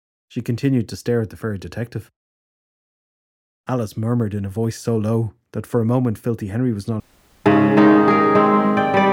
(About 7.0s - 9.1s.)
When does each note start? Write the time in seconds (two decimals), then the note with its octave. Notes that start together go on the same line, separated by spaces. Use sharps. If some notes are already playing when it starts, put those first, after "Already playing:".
7.46 G#2 C#3 C#4
7.77 D#3 G#3 C#4 D#4
8.08 G#4 A#4
8.35 G#3 C4
8.77 D5 G5
8.94 G3 D5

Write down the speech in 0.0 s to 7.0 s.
she continued to stare at the fairy detective. Alice murmured in a voice so low that for a moment Filthy Henry was not